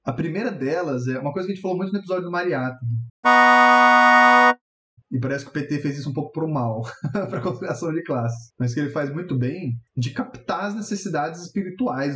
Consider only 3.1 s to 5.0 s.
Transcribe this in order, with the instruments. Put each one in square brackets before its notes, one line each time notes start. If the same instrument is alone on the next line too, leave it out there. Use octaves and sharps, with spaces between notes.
[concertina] B3 B4 D#5 A#5 C#6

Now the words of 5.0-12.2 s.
e parece que o PT fez isso um pouco pro mal, pra conciliação de classes, mas que ele faz muito bem de captar as necessidades espirituais